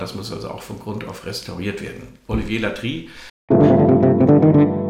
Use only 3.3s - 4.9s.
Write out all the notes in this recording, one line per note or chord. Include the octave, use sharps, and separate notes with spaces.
G2 C3 F3 A3
D3
C3
D3
C3
C3
C3
D3
D#3
D3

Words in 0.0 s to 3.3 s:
Das muss also auch von Grund auf restauriert werden. Olivier Latry,